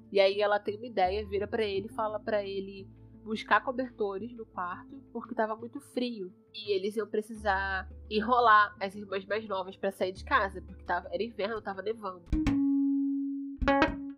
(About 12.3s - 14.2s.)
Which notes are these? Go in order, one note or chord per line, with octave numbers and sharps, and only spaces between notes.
D#4
C#4
C4
C#4
D#4
C#4